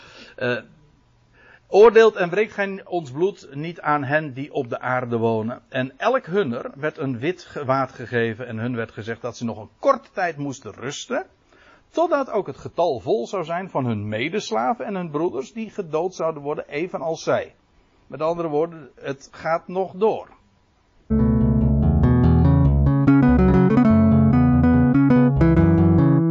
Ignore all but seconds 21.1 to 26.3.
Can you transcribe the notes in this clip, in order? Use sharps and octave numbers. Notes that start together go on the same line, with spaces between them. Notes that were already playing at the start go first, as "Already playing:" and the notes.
Already playing: C#2 A3
B2
C#2
C#2
E2
B2
E2
C#3
C#2
C#3
C#3 C#4
B3
C#2
F#3
C#3
F#3
C#3 A3
B3
A3
F#2
C#3
E2 B3
E2
B3
C#3
C#3 C#4
B3
C#3
C#2 E3
F#2 E3
F#2
C#3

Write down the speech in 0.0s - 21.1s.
Uh, Oordeelt en wreekt gij ons bloed niet aan hen die op de aarde wonen. En elk hunner werd een wit gewaad gegeven en hun werd gezegd dat ze nog een korte tijd moesten rusten. Totdat ook het getal vol zou zijn van hun medeslaven en hun broeders die gedood zouden worden evenals zij. Met andere woorden, het gaat nog door.